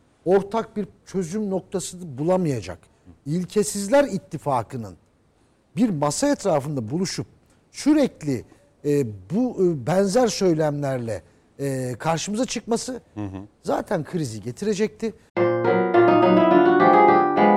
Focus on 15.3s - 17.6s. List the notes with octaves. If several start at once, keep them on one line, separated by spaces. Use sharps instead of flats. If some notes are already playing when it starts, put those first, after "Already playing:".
A#2 C5
F#3 B3 A#4
A#2 F4
D#4
F#3 B3 D#4
E4
D3 F4
F#4
F3 G#3 B3 G4
G#4
D3 G4
F3 G#3 B3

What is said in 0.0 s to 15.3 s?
ortak bir çözüm noktası bulamayacak, ilkesizler ittifakının bir masa etrafında buluşup sürekli e, bu e, benzer söylemlerle e, karşımıza çıkması zaten krizi getirecekti.